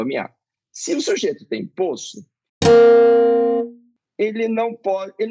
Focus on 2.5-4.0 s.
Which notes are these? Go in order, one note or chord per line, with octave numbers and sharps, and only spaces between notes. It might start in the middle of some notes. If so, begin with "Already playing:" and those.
A#3 C4